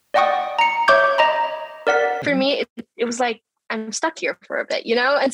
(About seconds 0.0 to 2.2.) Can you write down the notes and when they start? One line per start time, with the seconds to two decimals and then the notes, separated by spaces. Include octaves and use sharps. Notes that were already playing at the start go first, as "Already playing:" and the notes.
0.14 D5 D#5 F#5 G5 C#6 D#6
0.59 A#5 C#7
0.88 C#5 E5 C#6 D6 G6 G#6
1.18 D#5 A#5 B5
1.87 A#4 D5 F#5 B6